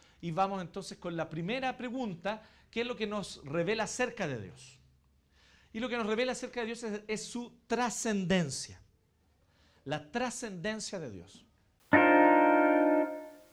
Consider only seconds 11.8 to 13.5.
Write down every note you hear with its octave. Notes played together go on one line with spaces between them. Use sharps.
D4 D#4 F4 A#4 C5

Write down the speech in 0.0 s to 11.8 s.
y vamos entonces con la primera pregunta, que es lo que nos revela acerca de Dios. Y lo que nos revela acerca de Dios es, es su trascendencia. La trascendencia de Dios.